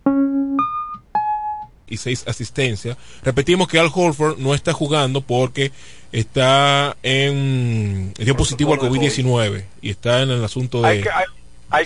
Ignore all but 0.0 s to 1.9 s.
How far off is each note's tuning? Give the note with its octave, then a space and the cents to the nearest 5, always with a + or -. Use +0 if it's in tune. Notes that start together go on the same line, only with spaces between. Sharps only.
C#4 -10
D#6 -35
G#5 +35